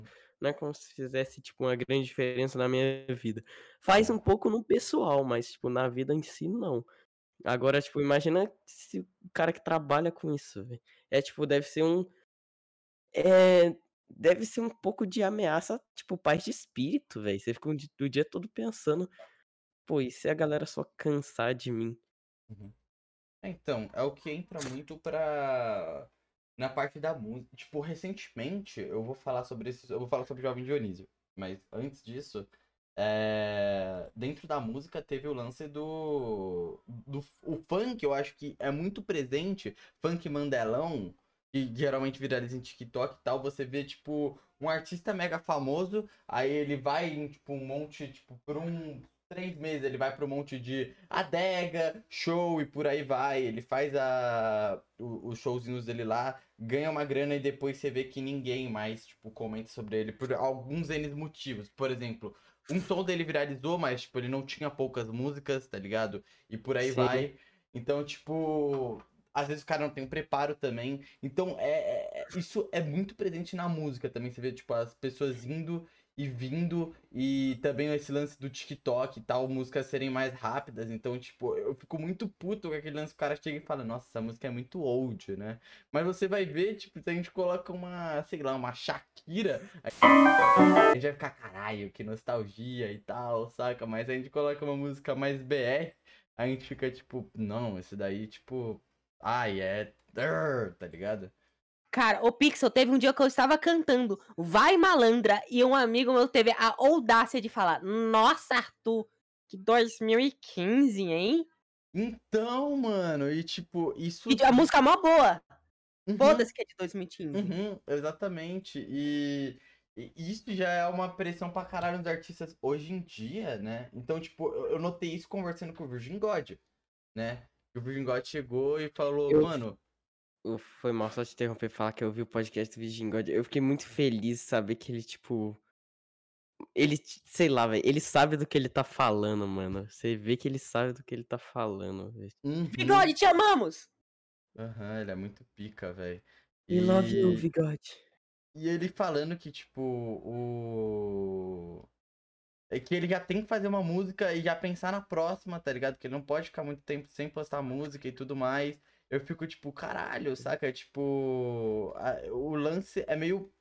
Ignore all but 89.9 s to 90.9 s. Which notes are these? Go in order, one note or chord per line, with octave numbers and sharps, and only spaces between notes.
C#4 D#4 D5 B5 C6
G5
B4 C#5
F#3 D4
D#4 E4 G4 A4 E5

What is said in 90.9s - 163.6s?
gente vai ficar, caralho, que nostalgia e tal, saca? Mas a gente coloca uma música mais BR, a gente fica tipo, não, esse daí, tipo, ai, é. Tá ligado? Cara, o Pixel teve um dia que eu estava cantando Vai Malandra e um amigo meu teve a audácia de falar: Nossa, Arthur, que 2015, hein? Então, mano, e tipo, isso. E a música é mó boa. Uhum, Foda-se que é de 2015. Uhum, exatamente. E, isso já é uma pressão pra caralho dos artistas hoje em dia, né? Então, tipo, eu notei isso conversando com o Virgin God, né? O Virgin God chegou e falou, Eu- mano, Eu- Foi mal só te interromper e falar que eu vi o podcast do Virgin God. Eu fiquei muito feliz de saber que ele, tipo. Ele, sei lá, velho. Ele sabe do que ele tá falando, mano. Você vê que ele sabe do que ele tá falando, velho. uhum. Bigode, te amamos! Aham, ele é muito pica, velho. We love you, Bigode. E ele falando que, tipo, o. É que ele já tem que fazer uma música e já pensar na próxima, tá ligado? Que ele não pode ficar muito tempo sem postar música e tudo mais. Eu fico, tipo, caralho, saca? Tipo. a- O lance é meio.